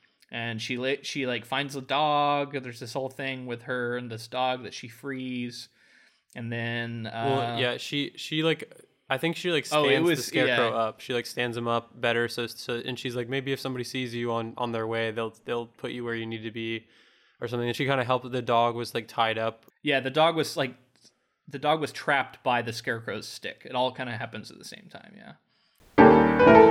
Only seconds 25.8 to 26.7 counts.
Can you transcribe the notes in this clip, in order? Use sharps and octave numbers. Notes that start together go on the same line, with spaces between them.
D#2 D#3 G3 A#3 C#4 G4 A4
B4
E3 A3 A#4
A4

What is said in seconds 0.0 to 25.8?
And she la- she like finds a dog. There's this whole thing with her and this dog that she frees. And then uh, well yeah she she like I think she like Oh, stands the scarecrow yeah. up. She like stands him up better so, so and she's like maybe if somebody sees you on on their way they'll they'll put you where you need to be or something. And she kind of helped the dog was like tied up. Yeah, the dog was like the dog was trapped by the scarecrow's stick. It all kind of happens at the same time, yeah.